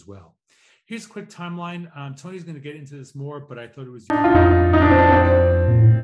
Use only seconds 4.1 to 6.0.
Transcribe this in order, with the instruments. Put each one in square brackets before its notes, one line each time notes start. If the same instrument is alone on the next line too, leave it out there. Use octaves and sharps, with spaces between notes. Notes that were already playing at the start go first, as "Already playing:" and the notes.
Already playing: [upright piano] D4 D#4
F4
[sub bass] F2 [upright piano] D#4
[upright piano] D#4
D4
C4
D4
C4
[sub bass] A#2
A2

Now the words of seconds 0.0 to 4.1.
well. Here's a quick timeline. Um, Tony's going to get into this more, but I thought it was